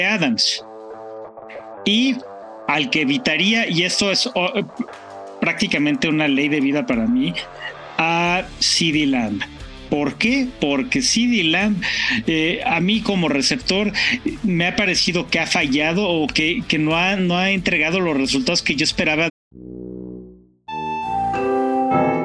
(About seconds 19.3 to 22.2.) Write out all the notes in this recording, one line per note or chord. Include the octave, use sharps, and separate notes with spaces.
B1
D#2 A5
A#1 G5
E3 C4 G4 E7
F2 B2 E3 A4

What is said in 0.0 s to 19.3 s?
Adams. Y al que evitaría, y esto es prácticamente una ley de vida para mí, a CD Lamb. ¿Por qué? Porque CD Lamb, eh, a mí como receptor, me ha parecido que ha fallado o que, que, no, ha, no ha entregado los resultados que yo esperaba